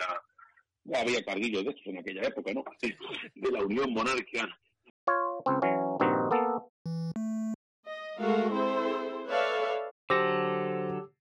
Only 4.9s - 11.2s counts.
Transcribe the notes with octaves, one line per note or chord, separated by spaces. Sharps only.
F4 C#5
C#2 C4
E3 F#3 C#4
A#1 G2 D#3 C4 D#4 F#4
A#3 B3 A4
E3
A3
D#5
G#3 A3 F#4 A4 A#4 F5
C4 E4 G#4 A4 C5
A4 B4 C#5 D5 E5 F5
D3 F#3 G4 A4 C5 D6 E6 A#6